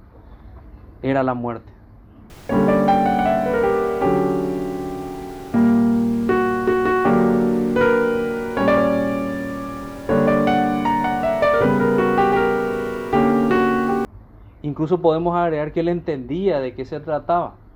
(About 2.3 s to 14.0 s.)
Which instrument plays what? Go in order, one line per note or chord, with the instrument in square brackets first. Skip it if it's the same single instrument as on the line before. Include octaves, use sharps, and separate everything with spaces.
[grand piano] D3 G3 A#3 C#4 C#5
D5
G5
F#5
F#5
E5
B4
A#4
G4
D3 F#3 C#4 G4
A#2 G3 A#3
F#4
F#4
F#4
D3 F#3 A#3 D4 G4
B4
A#4
A#2 G3 C#4 C#5
D5
C#5
D3 G3 A#3 D4 C#5
D5
F#5
A#5
F#5
E5
D5
A#4
C#3 G3 B3 B4
A#4
F#4
G4
G4
A#4
D3 A#3 C#4 G4
F#4
G4